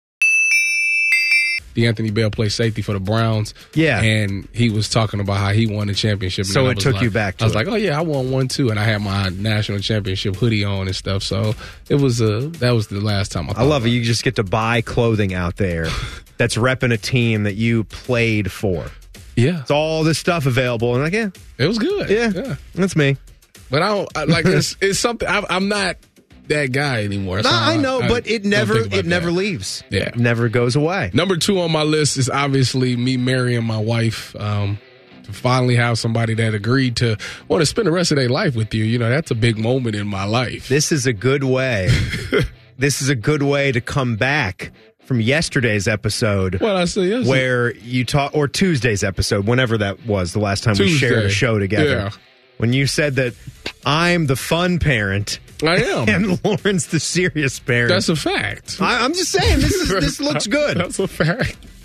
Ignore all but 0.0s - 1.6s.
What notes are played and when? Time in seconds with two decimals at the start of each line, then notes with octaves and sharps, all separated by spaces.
0.22 E7
0.51 D7
1.12 C7
1.31 D7